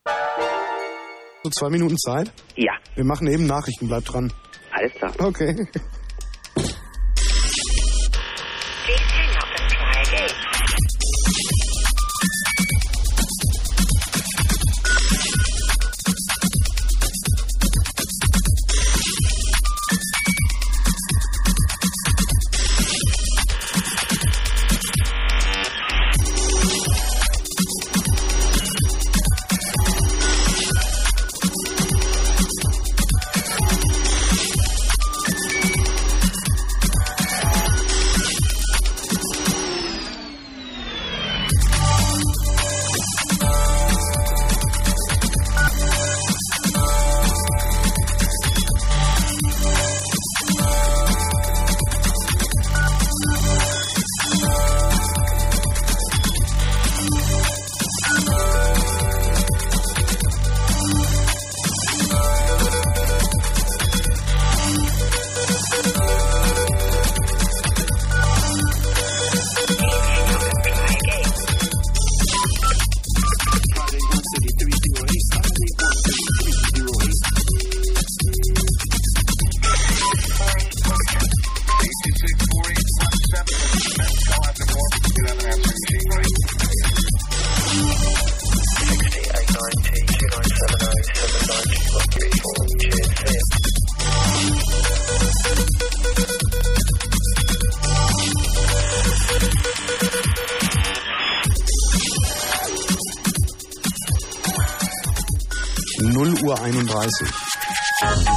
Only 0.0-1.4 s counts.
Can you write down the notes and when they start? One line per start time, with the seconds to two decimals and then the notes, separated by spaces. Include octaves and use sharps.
0.06 A#4 D5 E5 F#5 G#5 A5
0.37 E4 G4 A#4 F5 A5 A#5
0.78 C#7